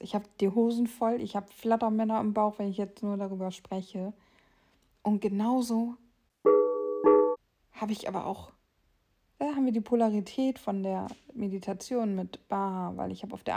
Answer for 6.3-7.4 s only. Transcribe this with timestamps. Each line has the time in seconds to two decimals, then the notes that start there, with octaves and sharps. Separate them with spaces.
6.45 D#4 G#4 B4
7.04 D#4 G#4 B4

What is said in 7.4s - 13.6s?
habe ich aber auch da haben wir die Polarität von der Meditation mit Baha, weil ich habe auf der